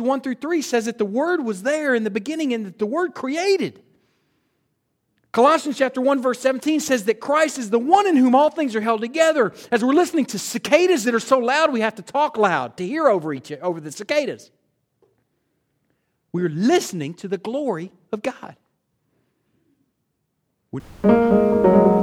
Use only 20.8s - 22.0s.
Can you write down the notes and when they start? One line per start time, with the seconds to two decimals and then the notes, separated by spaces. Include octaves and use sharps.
21.04 G#3
21.09 A#3
21.31 G#3
21.52 A#3
21.64 F#3
21.73 G#3
21.85 F#3